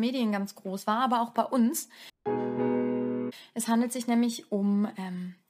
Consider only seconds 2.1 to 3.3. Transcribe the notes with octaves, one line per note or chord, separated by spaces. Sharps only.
B2 G#3 B3 D#4 G#4 G#5
B2 G#3 B3 D#4